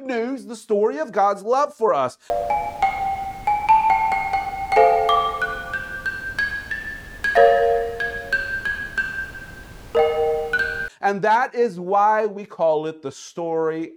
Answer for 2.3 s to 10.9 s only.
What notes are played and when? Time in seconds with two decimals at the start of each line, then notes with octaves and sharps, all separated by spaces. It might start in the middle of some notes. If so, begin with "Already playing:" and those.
Already playing: B4 D5 F5
2.50 G#5
2.82 G5
3.47 G#5
3.69 A5
3.90 G5
4.12 G5
4.33 G5
4.72 G5
4.76 A4 C5 F5 G#5
5.09 D6
5.42 F#6
5.74 G6
6.06 G6
6.39 G#6
6.71 A6
7.24 G#6
7.35 A#4 C#5 F5 A6
8.00 G#6
8.33 G6
8.65 G#6
8.98 G6
9.95 A#4 D#5 G5
10.53 F#6
10.59 G6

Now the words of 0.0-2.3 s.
news, the story of God's love for us.